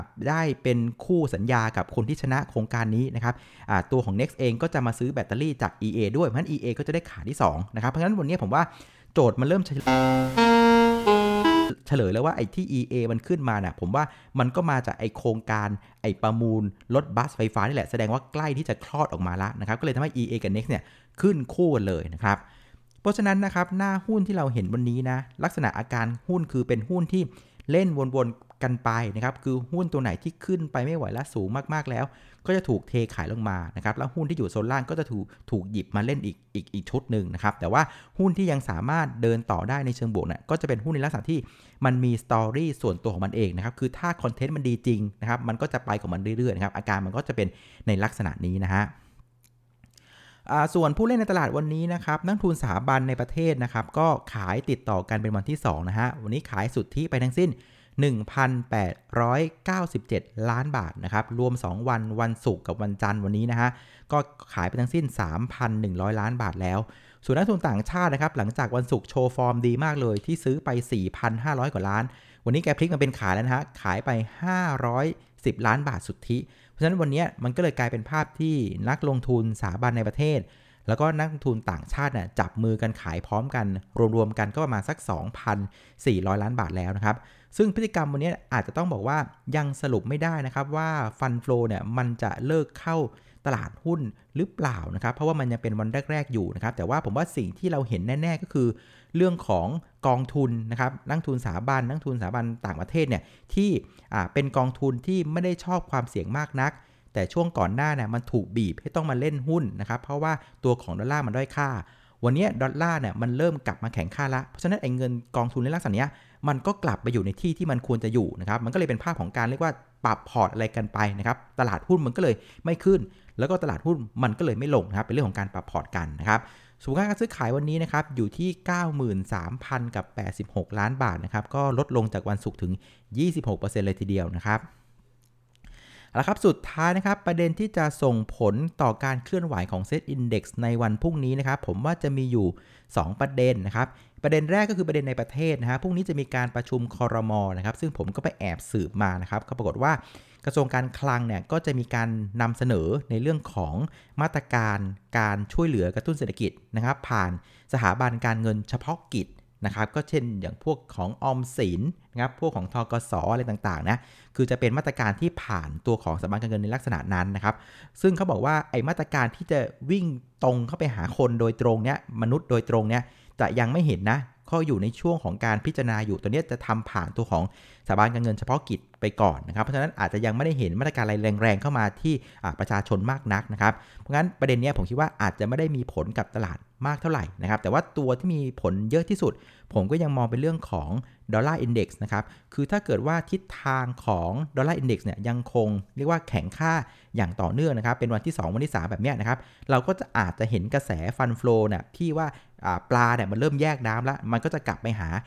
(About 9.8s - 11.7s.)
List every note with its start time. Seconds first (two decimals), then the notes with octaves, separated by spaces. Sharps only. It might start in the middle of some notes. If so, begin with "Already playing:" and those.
9.87 C3
10.37 A#3
11.07 G#3
11.44 E4